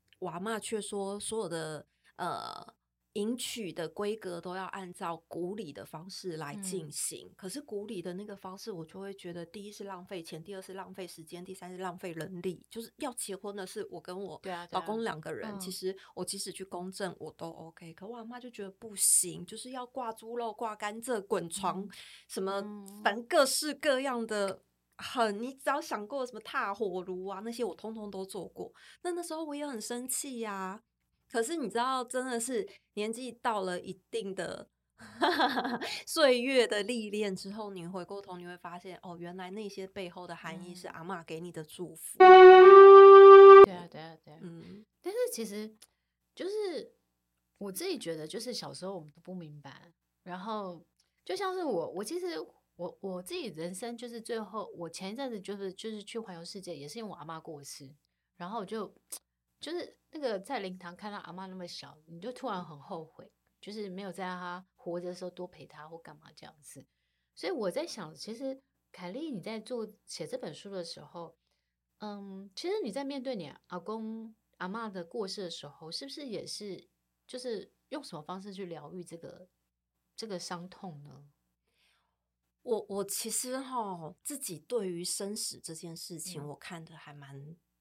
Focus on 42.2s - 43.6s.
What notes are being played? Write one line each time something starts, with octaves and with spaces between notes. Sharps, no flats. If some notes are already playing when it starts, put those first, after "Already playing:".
Already playing: F#4
G4